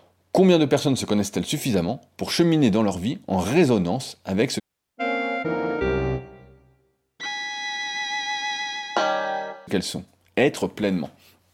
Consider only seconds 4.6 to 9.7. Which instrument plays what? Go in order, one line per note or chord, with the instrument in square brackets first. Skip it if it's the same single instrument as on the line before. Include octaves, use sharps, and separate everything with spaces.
[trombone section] A#3 C#4 [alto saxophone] C4 [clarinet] F5
[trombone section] F2 D3 A#3 [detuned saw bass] E3 [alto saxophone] D#4 [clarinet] A#4
[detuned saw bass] C2 [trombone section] F#2 [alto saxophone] G4
[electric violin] G#5 B6
[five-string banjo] D#3 G3 C#4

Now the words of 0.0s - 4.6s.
Combien de personnes se connaissent-elles suffisamment pour cheminer dans leur vie en résonance avec ce